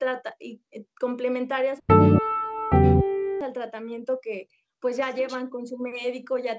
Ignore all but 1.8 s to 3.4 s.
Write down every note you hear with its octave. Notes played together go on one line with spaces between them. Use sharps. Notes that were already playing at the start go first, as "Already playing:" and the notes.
G2 D#3 F#3 A3 D4 A4
E2 C#3 F#3 B3 G4